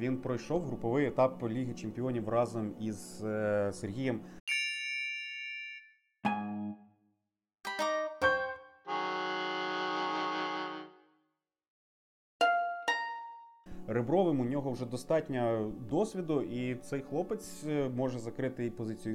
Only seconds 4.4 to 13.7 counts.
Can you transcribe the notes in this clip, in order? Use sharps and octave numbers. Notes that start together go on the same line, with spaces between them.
A6 C#7 D7 F7
G#2 G#5
G4 B5
D#4 A#5 D6
C5 G5 C#6 G6
D#3 F#3 G#4
F5
A#5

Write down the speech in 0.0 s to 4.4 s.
Він пройшов груповий етап Ліги Чемпіонів разом із Сергієм